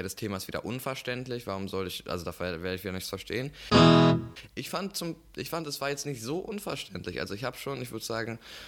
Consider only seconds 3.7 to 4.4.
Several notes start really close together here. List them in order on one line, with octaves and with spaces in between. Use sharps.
G#3 B2 E3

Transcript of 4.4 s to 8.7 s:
Ich fand, zum, ich fand, es war jetzt nicht so unverständlich. Also ich habe schon, ich würde sagen,